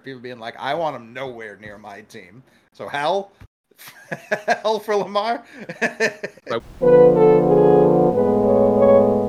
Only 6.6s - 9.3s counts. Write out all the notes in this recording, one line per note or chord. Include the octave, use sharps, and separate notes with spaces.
D3 F3 B3 B4
A4
G#4
A2 G#3 B3 B4
C#5
C#5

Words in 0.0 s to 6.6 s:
people being like, I want him nowhere near my team. So hell, hell for Lamar. Like